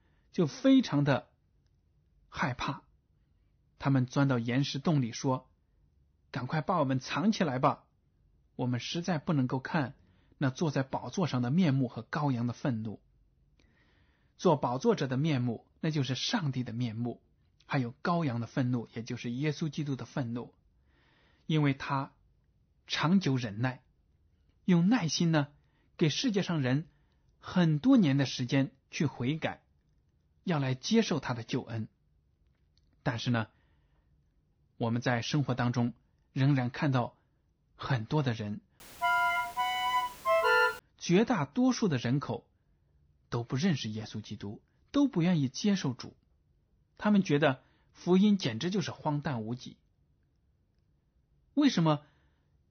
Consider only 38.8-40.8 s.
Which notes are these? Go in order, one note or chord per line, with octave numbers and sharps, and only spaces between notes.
F5 B5
F#5 B5
E5 C6
A4 B4 B5 F6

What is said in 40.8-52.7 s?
绝大多数的人口都不认识耶稣基督，都不愿意接受主。他们觉得福音简直就是荒诞无稽。为什么